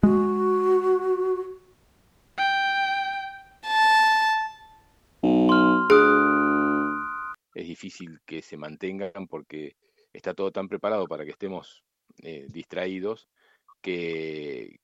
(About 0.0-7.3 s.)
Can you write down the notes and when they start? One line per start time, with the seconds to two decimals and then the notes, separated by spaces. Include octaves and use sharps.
0.03 G#3 F#4
2.39 G5
3.67 A5
5.23 B1
5.49 C6 F6
5.90 D2 G#4 D#6 F#6 D7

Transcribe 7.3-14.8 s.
es difícil que se mantengan porque está todo tan preparado para que estemos eh, distraídos que,